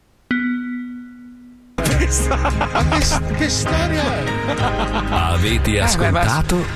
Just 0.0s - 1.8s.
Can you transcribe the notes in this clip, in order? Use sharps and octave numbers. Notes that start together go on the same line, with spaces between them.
B3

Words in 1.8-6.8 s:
Ma che, che storia è? Avete Eh, ascoltato beh, ma-